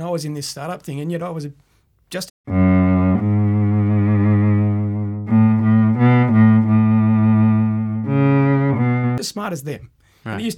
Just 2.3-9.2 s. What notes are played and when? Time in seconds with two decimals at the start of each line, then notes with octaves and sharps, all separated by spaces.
2.49 F#2
3.19 G#2
5.29 A2
5.63 A2
5.98 B2
6.33 A2
6.68 A2
8.07 C#3
8.77 B2